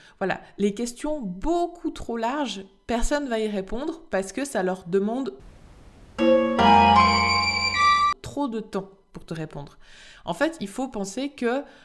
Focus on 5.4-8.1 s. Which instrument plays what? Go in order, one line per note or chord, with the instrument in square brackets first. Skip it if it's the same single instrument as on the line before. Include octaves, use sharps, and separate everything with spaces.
[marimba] A#3 E4 C5 [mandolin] C#5
[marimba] F2 F#3 G#3 [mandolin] G4 A#4 F5 [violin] G#5 B5
[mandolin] C6 C#6 [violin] D7
[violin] D6 B6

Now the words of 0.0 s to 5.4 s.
voilà, les questions beaucoup trop larges, personne va y répondre parce que ça leur demande